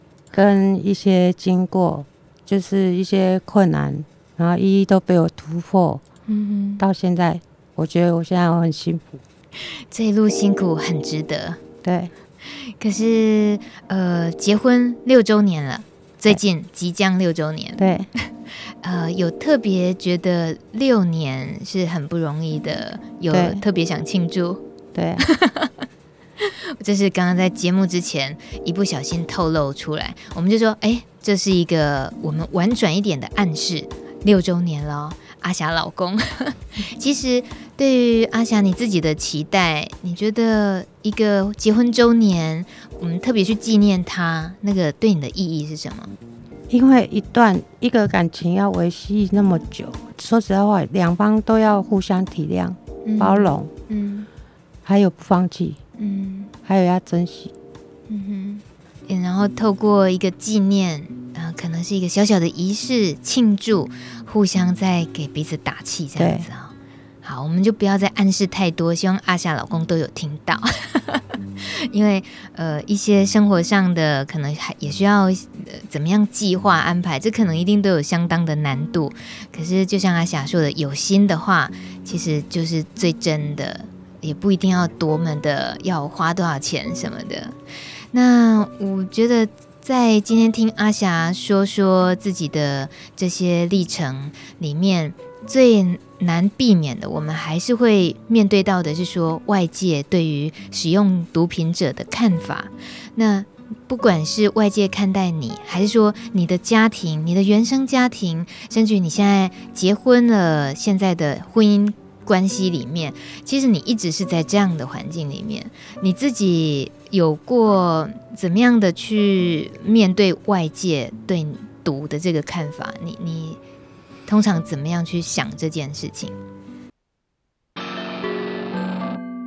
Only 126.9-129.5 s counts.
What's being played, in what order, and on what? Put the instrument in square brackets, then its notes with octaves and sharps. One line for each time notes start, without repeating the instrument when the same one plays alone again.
[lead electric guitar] F#2 A#2 [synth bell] D6 E6
[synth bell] E5
F#4 G#4
F#3 G6
B3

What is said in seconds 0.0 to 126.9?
跟一些经过，就是一些困难，然后一一都被我突破。嗯哼，到现在我觉得我现在我很幸福，这一路辛苦很值得。对，可是呃，结婚六周年了。最近即将六周年，对，呃，有特别觉得六年是很不容易的，有特别想庆祝，对，这是刚刚在节目之前一不小心透露出来，我们就说，哎，这是一个我们婉转一点的暗示，六周年了，阿霞老公，其实对于阿霞你自己的期待，你觉得一个结婚周年？我们特别去纪念他，那个对你的意义是什么？因为一段一个感情要维系那么久，说实在话，两方都要互相体谅、嗯、包容，嗯，还有不放弃，嗯，还有要珍惜，嗯哼，然后透过一个纪念，啊、呃，可能是一个小小的仪式庆祝，互相在给彼此打气，这样子啊。好，我们就不要再暗示太多，希望阿霞老公都有听到。因为呃，一些生活上的可能还也需要、呃、怎么样计划安排，这可能一定都有相当的难度。可是就像阿霞说的，有心的话，其实就是最真的，也不一定要多么的要花多少钱什么的。那我觉得在今天听阿霞说说自己的这些历程里面，最难避免的，我们还是会面对到的是说外界对于使用毒品者的看法。那不管是外界看待你，还是说你的家庭、你的原生家庭，甚至你现在结婚了，现在的婚姻关系里面，其实你一直是在这样的环境里面，你自己有过怎么样的去面对外界对毒的这个看法？你你通常怎么样去想这件事情？